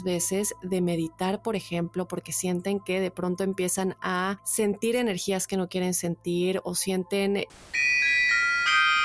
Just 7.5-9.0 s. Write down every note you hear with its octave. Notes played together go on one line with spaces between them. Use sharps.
A#6 B6 D7 D#7
G#6 B6
F6 A#6
D#6 F6 G6 C7 D7 G7